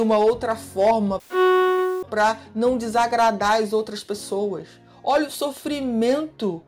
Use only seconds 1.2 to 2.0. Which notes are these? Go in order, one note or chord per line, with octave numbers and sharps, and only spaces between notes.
F#4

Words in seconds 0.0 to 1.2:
uma outra forma